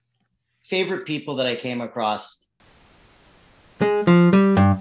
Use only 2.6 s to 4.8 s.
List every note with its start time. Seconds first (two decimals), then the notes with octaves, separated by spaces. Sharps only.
3.81 G#3
4.07 F3
4.33 G3
4.57 G2